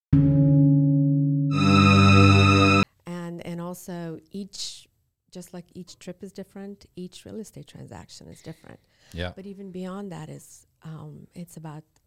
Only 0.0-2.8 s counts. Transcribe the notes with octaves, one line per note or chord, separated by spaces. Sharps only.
D3 E3 C#4
G2 D#6 E6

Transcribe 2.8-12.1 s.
And and also each, just like each trip is different, each real estate transaction is different. Yeah. But even beyond that is, um, it's about